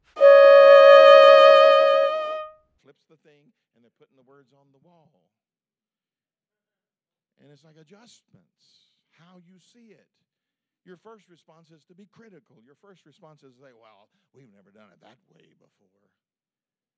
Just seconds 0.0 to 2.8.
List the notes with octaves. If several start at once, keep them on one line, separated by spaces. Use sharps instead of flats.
C#5 D#5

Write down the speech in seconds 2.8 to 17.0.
flips the thing and they're putting the words on the wall. And it's like adjustments, how you see it. Your first response is to be critical. Your first response is to say, well, we've never done it that way before